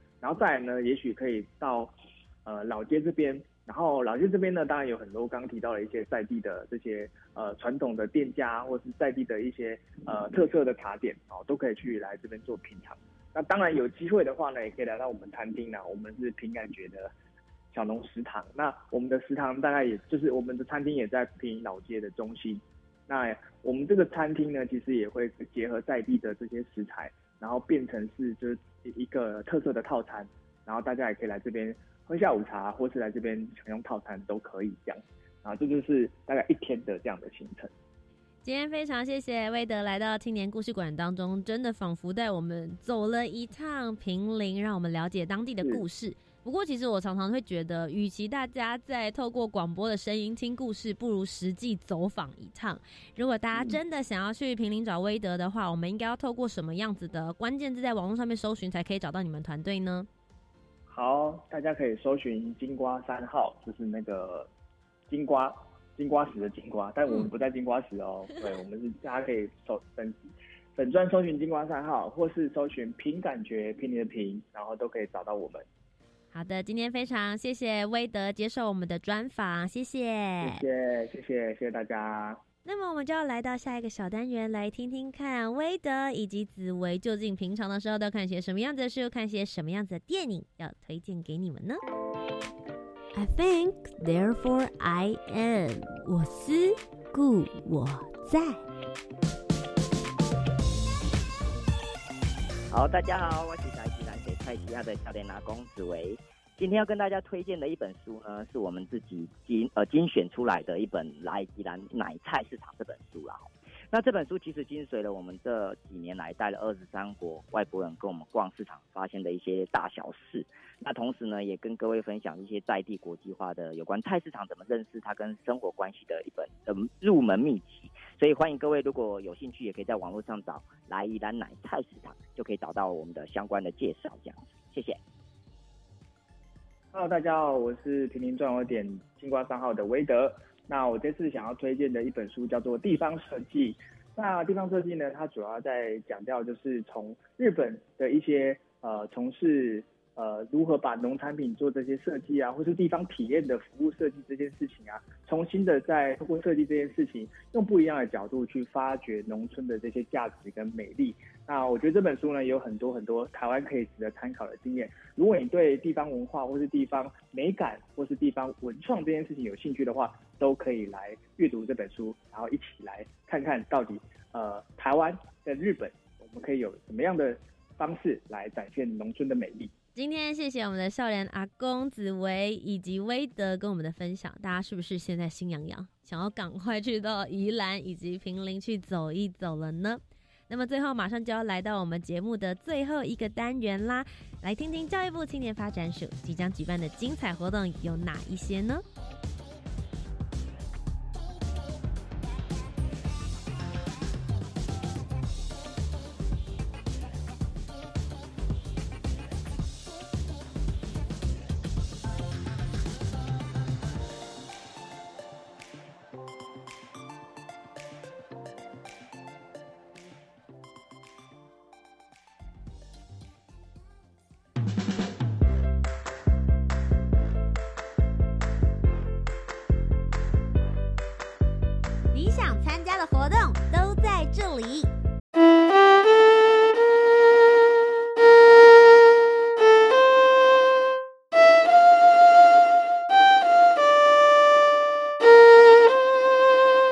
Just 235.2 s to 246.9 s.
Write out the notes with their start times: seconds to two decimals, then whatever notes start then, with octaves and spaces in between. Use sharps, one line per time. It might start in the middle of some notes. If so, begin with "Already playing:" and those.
235.36 E4
235.72 G4
236.06 A4
236.77 A#4
238.18 A#4
239.59 A4
239.94 C5
241.34 E5
241.69 F5
243.11 G5
243.45 F5
243.80 D5
245.22 A#4
245.91 C5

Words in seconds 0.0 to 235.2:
然后再来呢，也许可以到呃老街这边，然后老街这边呢，当然有很多刚刚提到的一些在地的这些呃传统的店家，或是在地的一些呃特色的茶点哦，都可以去来这边做品尝。那当然有机会的话呢，也可以来到我们餐厅呢，我们是凭感觉的。小农食堂，那我们的食堂大概也就是我们的餐厅也在平老街的中心。那我们这个餐厅呢，其实也会结合在地的这些食材，然后变成是就是一个特色的套餐，然后大家也可以来这边喝下午茶，或是来这边享用套餐都可以这样。啊，这就是大概一天的这样的行程。今天非常谢谢威德来到青年故事馆当中，真的仿佛带我们走了一趟平林，让我们了解当地的故事。不过，其实我常常会觉得，与其大家在透过广播的声音听故事，不如实际走访一趟。如果大家真的想要去平林找威德的话，我们应该要透过什么样子的关键字在网络上面搜寻，才可以找到你们团队呢？好，大家可以搜寻金瓜三号，就是那个金瓜金瓜石的金瓜，但我们不在金瓜石哦。对，我们是大家可以搜粉粉砖搜寻金瓜三号，或是搜寻凭感觉凭你的凭，然后都可以找到我们。好的，今天非常谢谢威德接受我们的专访，谢谢，谢谢，谢谢，谢谢大家。那么我们就要来到下一个小单元，来听听看威德以及紫薇究竟平常的时候都看些什么样子的书，看些什么样子的电影，要推荐给你们呢？I think, therefore I am。我思故我在。好，大家好，我是小。蔡奇亚的教练拿公子维，今天要跟大家推荐的一本书呢，是我们自己精呃精选出来的一本《来吉兰奶菜市场》这本书啦。那这本书其实精髓了我们这几年来带了二十三国外国人跟我们逛市场发现的一些大小事。那同时呢，也跟各位分享一些在地国际化的有关菜市场怎么认识它跟生活关系的一本嗯入门秘籍。所以欢迎各位如果有兴趣，也可以在网络上找来宜兰奶菜市场，就可以找到我们的相关的介绍。这样子，谢谢。Hello，大家好，我是平民转有点 金瓜三号的韦德。那我这次想要推荐的一本书叫做《地方设计》。那地方设计呢，它主要在讲到就是从日本的一些呃从事呃如何把农产品做这些设计啊，或是地方体验的服务设计这件事情啊，重新的在通过设计这件事情，用不一样的角度去发掘农村的这些价值跟美丽。那我觉得这本书呢，有很多很多台湾可以值得参考的经验。如果你对地方文化或是地方美感或是地方文创这件事情有兴趣的话，都可以来阅读这本书，然后一起来看看到底呃台湾跟日本，我们可以有什么样的方式来展现农村的美丽。今天谢谢我们的少年阿公紫薇以及威德跟我们的分享，大家是不是现在心痒痒，想要赶快去到宜兰以及平林去走一走了呢？那么最后马上就要来到我们节目的最后一个单元啦，来听听教育部青年发展署即将举办的精彩活动有哪一些呢？这里